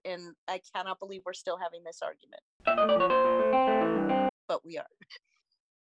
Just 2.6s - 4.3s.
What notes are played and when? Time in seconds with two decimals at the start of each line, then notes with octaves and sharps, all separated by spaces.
2.67 A#2 E5
2.78 D#5
2.82 A3
2.89 D5
2.96 F3 C#5
3.10 A#2 C5
3.25 A#2
3.39 A3
3.53 C4
3.67 A3
3.81 E3
3.95 G2
4.09 C4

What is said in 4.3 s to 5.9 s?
but we are.